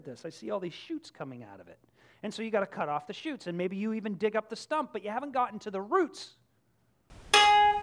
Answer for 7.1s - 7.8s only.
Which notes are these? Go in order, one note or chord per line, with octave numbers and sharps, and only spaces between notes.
G#4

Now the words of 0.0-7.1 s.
this. I see all these shoots coming out of it. And so you got to cut off the shoots. And maybe you even dig up the stump, but you haven't gotten to the roots.